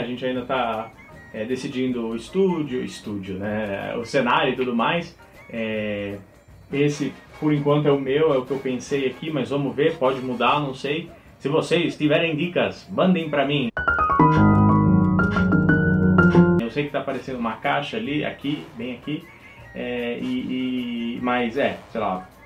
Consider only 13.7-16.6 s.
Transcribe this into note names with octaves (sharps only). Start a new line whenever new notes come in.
F#6
F6
D#6
C#6
D#3 B5
G#1
G#1
G#1 C#6
F#2
G#1
G#3 F6
F#2 F6
D#3 F6
D#3 F#6
F#2
F#2
F3 F6
F3